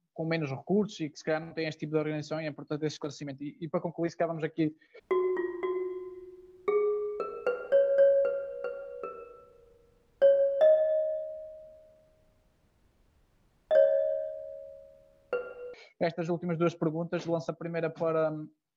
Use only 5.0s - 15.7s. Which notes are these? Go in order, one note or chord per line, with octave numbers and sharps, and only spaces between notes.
F#4
F4
F#4
G#4
A#4
B4
C#5
C#5
B4
B4
A#4
C#5
D#5
D#5
C#5
B4